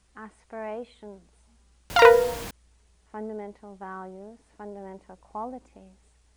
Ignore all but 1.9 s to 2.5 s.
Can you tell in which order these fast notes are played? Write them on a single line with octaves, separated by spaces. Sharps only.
F5 A#5 A#4 B4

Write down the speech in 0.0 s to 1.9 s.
aspirations,